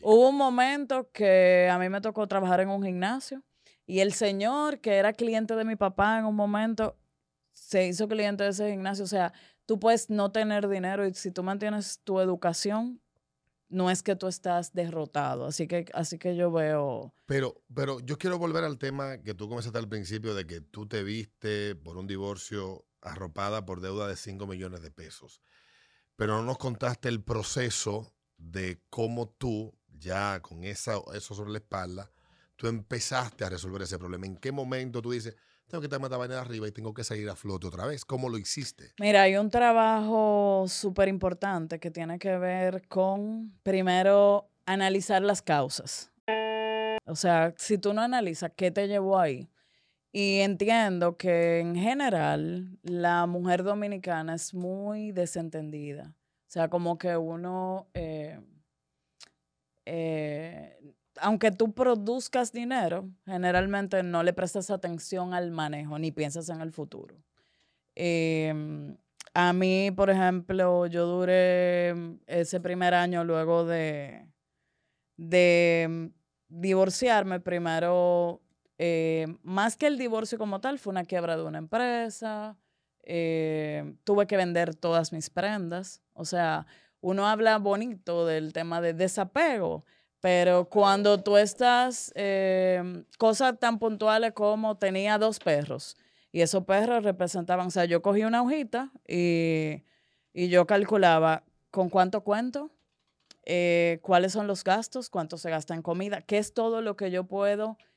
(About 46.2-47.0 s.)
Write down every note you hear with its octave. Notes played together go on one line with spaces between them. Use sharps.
A3